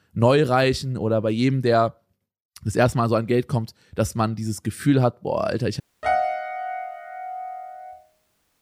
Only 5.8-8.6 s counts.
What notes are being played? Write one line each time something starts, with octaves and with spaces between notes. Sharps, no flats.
D#5 F5 F#5